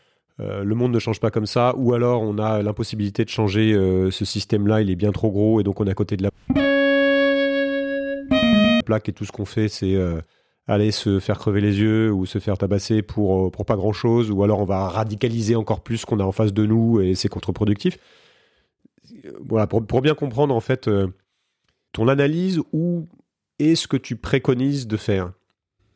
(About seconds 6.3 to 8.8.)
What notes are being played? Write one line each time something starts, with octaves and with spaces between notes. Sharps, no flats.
C4
C#4 C#5 D#5
C4 D#5
A#3
G#3
A#3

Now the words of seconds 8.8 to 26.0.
plaque et tout ce qu'on fait c'est aller se faire crever les yeux ou se faire tabasser pour, euh, pour pas grand chose, ou alors on va radicaliser encore plus ce qu'on a en face de nous et c'est contre-productif. Voilà, pour, pour, bien comprendre en fait euh, ton analyse ou est ce que tu préconises de faire?